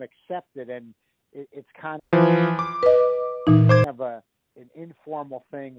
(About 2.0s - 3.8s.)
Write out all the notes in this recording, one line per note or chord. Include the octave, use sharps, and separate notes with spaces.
E3 F3
D6
B4 D#5
A#2 E3 D#4
C5 D6 G#6